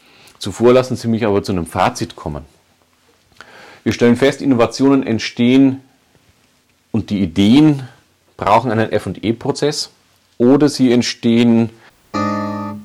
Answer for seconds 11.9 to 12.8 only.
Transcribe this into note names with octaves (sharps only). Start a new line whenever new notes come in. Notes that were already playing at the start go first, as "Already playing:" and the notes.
G#2 D4 D#5